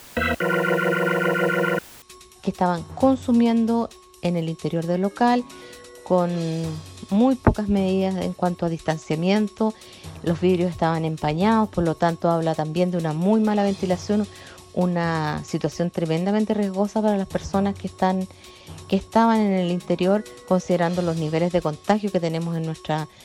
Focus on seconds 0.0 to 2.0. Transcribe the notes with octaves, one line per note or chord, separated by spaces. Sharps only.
E2 A#3 B4 C5 E5 E6
E3 F#3 F4 A#4 B4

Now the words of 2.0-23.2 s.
que estaban consumiendo en el interior del local con muy pocas medidas en cuanto a distanciamiento. Los vidrios estaban empañados, por lo tanto habla también de una muy mala ventilación, una situación tremendamente riesgosa para las personas que están que estaban en el interior, considerando los niveles de contagio que tenemos en nuestra